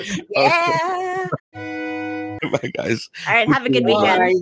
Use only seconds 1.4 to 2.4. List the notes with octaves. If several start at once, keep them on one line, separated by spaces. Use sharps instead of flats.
G#2 D#4 B4 F#5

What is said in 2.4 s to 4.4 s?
Bye, guys. All right. Have a good weekend.